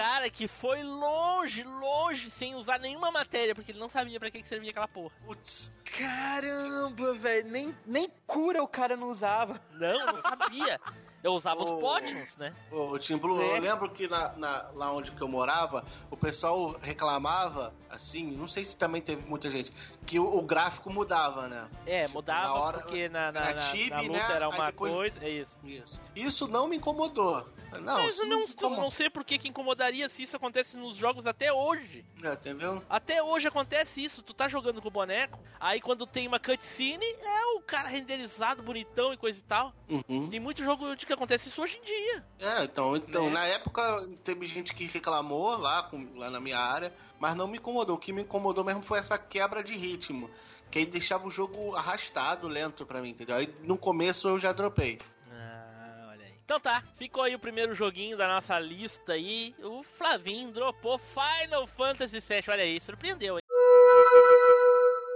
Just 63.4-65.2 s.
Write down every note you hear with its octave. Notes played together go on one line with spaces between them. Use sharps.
B4 E6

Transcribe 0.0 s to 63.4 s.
cara que foi longe, longe, sem usar nenhuma matéria, porque ele não sabia pra que, que servia aquela porra. Putz, caramba, velho. Nem, nem cura o cara não usava. Não, não sabia. Eu usava os Oh. potions, né? Ô, Tim Blue, É. eu lembro que na, na- lá onde que eu morava, o pessoal reclamava, assim, não sei se também teve muita gente, que o, o gráfico mudava, né? É, Tipo, mudava na hora- porque na, na, na na- na luta né? era uma depois- coisa. É isso. Isso. Isso não me incomodou. Não, Mas isso eu não, eu incomoda. não sei por que, que incomodaria se isso acontece nos jogos até hoje. É, entendeu? Até hoje acontece isso, tu tá jogando com o boneco, aí quando tem uma cutscene, é o cara renderizado, bonitão e coisa e tal. Uhum. Tem muito jogo de que acontece isso hoje em dia. É, então, então Né? na época teve gente que reclamou lá, com- lá na minha área, mas não me incomodou. O que me incomodou mesmo foi essa quebra de ritmo. Que aí deixava o jogo arrastado, lento pra mim, entendeu? Aí no começo eu já dropei. Ah, olha aí. Então tá, ficou aí o primeiro joguinho da nossa lista aí. O Flavinho dropou Final Fantasy VII. Olha aí, surpreendeu,